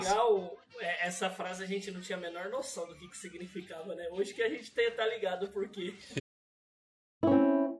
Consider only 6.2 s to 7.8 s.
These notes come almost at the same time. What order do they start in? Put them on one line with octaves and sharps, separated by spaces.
E4 C#4 C4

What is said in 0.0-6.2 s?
legal, é, essa frase a gente não tinha a menor noção do que, que significava, né? Hoje que a gente tem, tá ligado porque